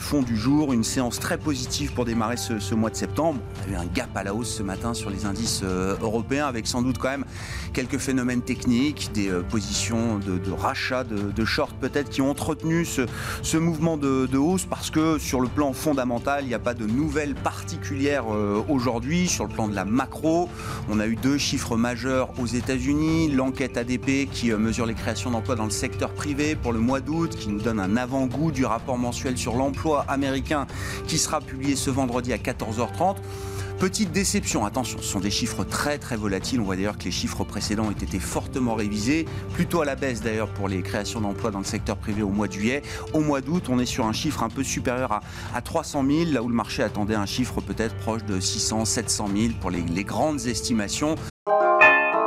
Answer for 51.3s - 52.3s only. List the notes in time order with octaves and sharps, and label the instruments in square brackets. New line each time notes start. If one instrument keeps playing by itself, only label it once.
[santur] G#3 G#4 G5
F4 C5 D6
[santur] C#4 [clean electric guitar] D#5 A5
[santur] A3 E4 D#6